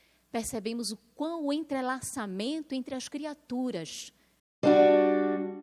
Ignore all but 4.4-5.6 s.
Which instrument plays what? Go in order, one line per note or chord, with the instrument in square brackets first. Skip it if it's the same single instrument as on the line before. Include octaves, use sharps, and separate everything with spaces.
[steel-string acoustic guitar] G3 D4 F#4